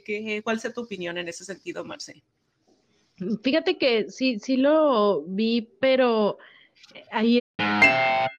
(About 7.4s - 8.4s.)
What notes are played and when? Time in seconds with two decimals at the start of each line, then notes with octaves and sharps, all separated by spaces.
7.60 G#2
7.82 E5 G5 C7 E7